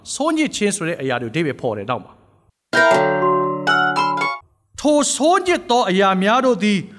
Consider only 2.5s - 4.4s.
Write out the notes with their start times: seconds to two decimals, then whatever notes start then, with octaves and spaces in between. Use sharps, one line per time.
2.73 E4 A#4 F5 G5 A#5 F6
2.91 D3 F#3 A4
3.22 F#4 C6
3.67 F#5 G#5 E6 F6
3.96 G#5 B5 C6 E6 F6
4.17 F5 C#6